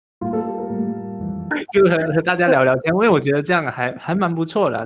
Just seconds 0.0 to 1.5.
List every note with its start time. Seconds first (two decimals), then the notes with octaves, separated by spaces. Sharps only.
0.21 A2 G3 A#3 F4
0.33 A4
0.46 G4
0.58 A#4
0.70 A2 G3 A#3
1.20 F2 E3 G3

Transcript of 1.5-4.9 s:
就和和大家聊聊天，因为我觉得这样还还蛮不错的。